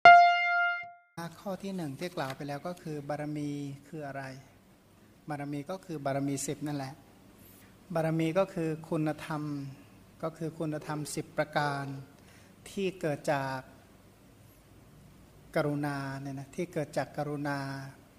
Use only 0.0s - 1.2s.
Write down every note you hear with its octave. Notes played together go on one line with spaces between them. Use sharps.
F5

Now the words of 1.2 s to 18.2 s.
ข้อที่หนึ่งที่กล่าวไปแล้วก็คือบารมีคืออะไรบารมีก็คือบารมีสิบนั่นแหละบารมีก็คือคุณธรรมก็คือคุณธรรมสิบประการที่เกิดจากกรุณาเนี่ยนะที่เกิดจากกรุณา